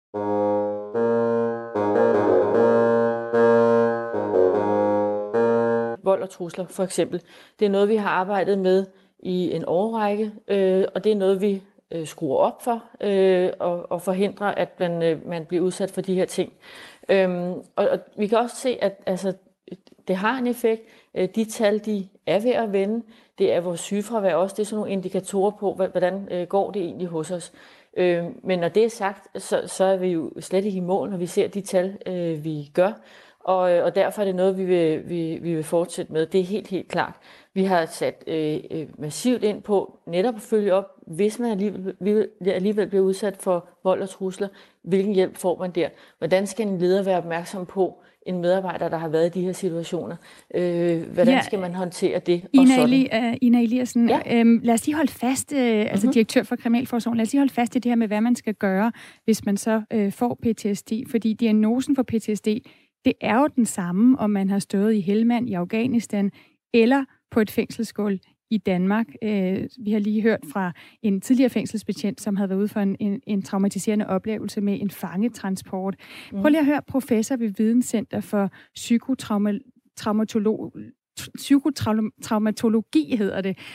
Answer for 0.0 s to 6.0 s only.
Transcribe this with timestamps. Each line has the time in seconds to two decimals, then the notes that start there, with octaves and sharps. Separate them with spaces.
0.14 G#2
0.94 A#2
1.74 G#2
1.94 A#2
2.13 G#2
2.27 F#2
2.41 G#2
2.53 A#2
3.33 A#2
4.13 G#2
4.33 F#2
4.53 G#2
5.33 A#2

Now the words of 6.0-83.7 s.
vold og trusler, for eksempel. Det er noget, vi har arbejdet med i en årrække, øh, og det er noget, vi øh, skruer op for øh, og, og forhindrer, at man, øh, man bliver udsat for de her ting. Øhm, og, og vi kan også se, at altså, det har en effekt. Øh, de tal, de er ved at vende. Det er vores sygefravær også. Det er sådan nogle indikatorer på, hvordan øh, går det egentlig hos os. Øh, men når det er sagt, så, så er vi jo slet ikke i mål, når vi ser de tal, øh, vi gør. Og, øh, og derfor er det noget, vi vil, vi, vi vil fortsætte med. Det er helt, helt klart. Vi har sat øh, øh massivt ind på netop at følge op, hvis man alligevel, alligevel bliver udsat for vold og trusler. Hvilken hjælp får man der? Hvordan skal en leder være opmærksom på en medarbejder, der har været i de her situationer? Øh, hvordan ja, skal man håndtere det? Ina, Eli, uh, Ina Eliassen, ja. øhm, lad os lige holde fast, øh, altså mm-hmm. direktør for Kriminalforsorgen, lad os lige holde fast i det her med, hvad man skal gøre, hvis man så øh, får PTSD. Fordi diagnosen for PTSD, det er jo den samme, om man har stået i Helmand i Afghanistan, eller på et fængselsgulv i Danmark. Øh, vi har lige hørt fra en tidligere fængselsbetjent, som havde været ude for en, en, en traumatiserende oplevelse med en fangetransport. Prøv lige at høre professor ved Videnscenter for Psykotraumatolog psykotraumatologi hedder det,